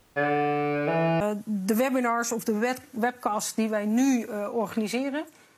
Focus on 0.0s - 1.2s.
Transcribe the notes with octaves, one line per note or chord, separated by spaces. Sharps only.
D3
E3